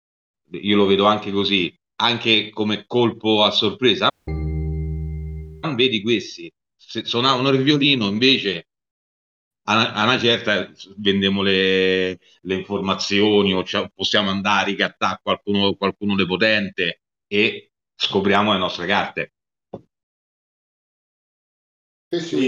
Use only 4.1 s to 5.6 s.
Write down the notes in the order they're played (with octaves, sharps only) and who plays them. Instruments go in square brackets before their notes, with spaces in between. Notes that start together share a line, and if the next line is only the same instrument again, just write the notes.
[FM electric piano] D2 D#3 G4 C7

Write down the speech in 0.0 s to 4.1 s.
Io lo vedo anche così, anche come colpo a sorpresa.